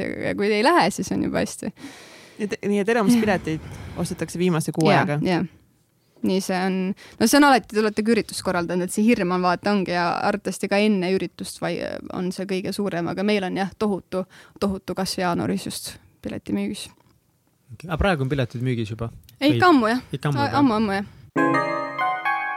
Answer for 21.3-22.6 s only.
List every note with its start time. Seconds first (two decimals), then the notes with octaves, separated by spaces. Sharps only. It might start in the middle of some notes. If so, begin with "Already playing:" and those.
21.36 C#3 E3 C5 G#5
21.54 D5 D#5 A#5 C7
21.98 F#5 C6
22.25 G5 G#5 C#6